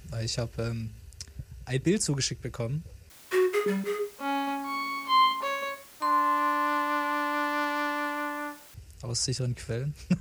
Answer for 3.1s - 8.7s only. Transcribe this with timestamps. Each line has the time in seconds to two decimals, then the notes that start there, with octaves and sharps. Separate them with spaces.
3.32 F#4
3.53 G#4
3.67 G3
3.85 G#4
4.20 C#4
4.65 C#6
5.08 C6
5.42 C#5
6.02 D4 C6